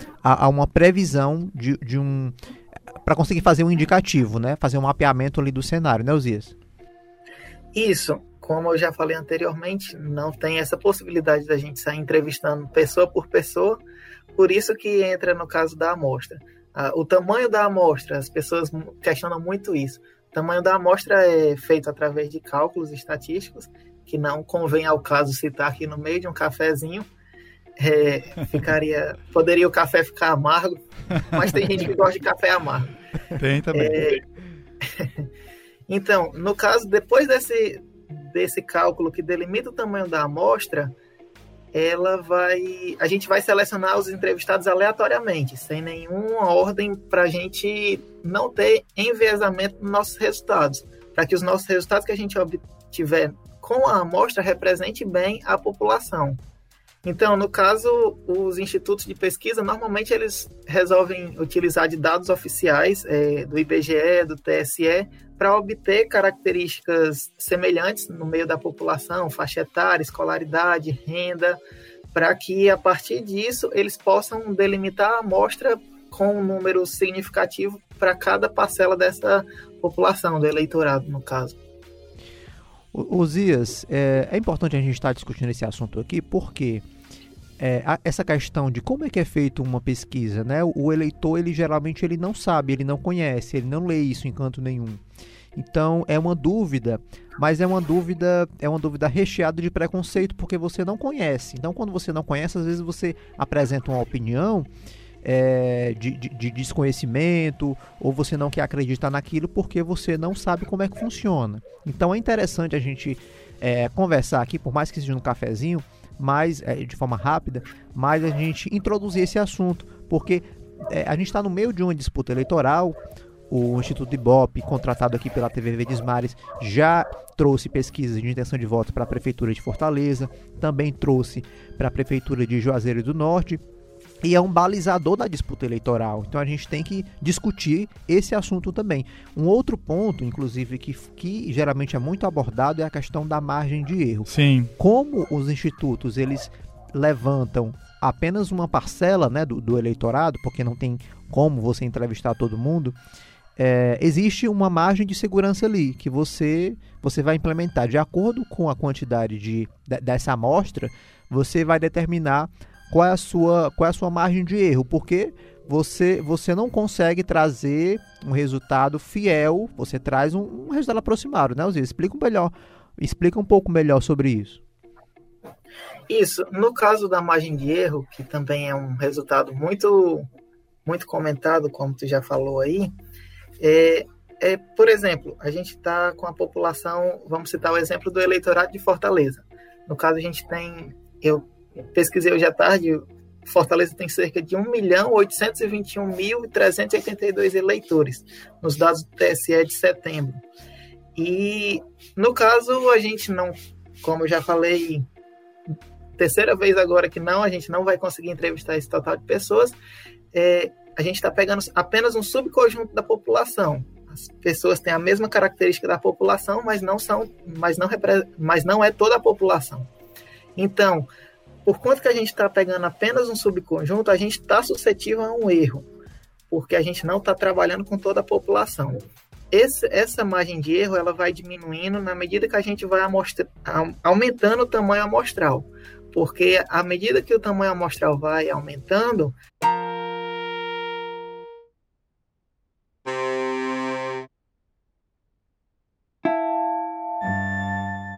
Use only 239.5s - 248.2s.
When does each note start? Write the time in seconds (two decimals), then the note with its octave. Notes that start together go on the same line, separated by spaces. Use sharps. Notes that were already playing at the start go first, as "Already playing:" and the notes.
239.62 F3 A#4 A#5
243.06 C3
246.25 E4 F5 A5
247.22 G2 A6